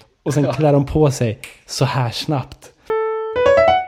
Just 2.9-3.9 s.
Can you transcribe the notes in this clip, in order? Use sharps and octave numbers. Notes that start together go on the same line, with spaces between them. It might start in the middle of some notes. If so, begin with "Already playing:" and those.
Already playing: A4
B4
C#5
E5
F#5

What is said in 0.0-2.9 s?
Och sen klär de på sig så här snabbt.